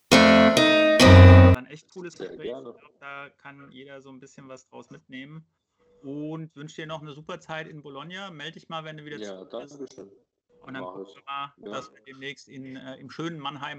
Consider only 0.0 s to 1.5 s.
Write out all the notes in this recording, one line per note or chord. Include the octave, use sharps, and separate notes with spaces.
F2 A3 D4
D#4
F#2 D#3 B3 C4